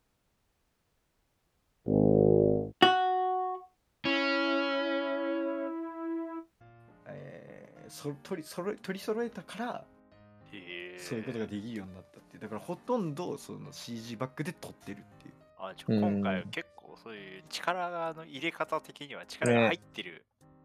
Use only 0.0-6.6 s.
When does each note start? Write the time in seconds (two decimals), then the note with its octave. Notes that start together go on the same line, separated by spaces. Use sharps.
1.87 G#1
2.82 F#4
4.05 C#4 E4